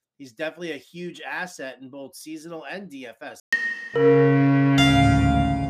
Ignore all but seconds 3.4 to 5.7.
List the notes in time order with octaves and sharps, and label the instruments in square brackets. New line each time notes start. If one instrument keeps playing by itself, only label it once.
[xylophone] A#6
[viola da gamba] C#3 [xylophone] A#4
[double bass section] A1 D2 G#2 [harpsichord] F5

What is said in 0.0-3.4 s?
he's definitely a huge asset in both seasonal and DFS.